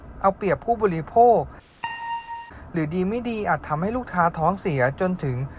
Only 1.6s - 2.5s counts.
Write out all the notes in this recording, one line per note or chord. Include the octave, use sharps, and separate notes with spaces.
A#5